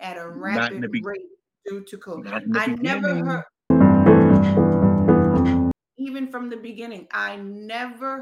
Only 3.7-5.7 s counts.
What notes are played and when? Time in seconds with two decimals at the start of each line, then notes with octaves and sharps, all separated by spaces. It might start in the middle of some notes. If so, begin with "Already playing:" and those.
Already playing: E3 A3 C4
3.81 G2
4.06 E3 A3 C4
4.31 G2
4.57 E3 B3
4.82 G2
5.08 E3 B3
5.34 F2